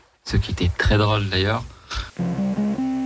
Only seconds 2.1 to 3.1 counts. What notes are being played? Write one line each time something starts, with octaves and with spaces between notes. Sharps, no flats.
C#2 C3 F3
G3
G#3
C4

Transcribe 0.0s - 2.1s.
ce qui était très drôle d'ailleurs.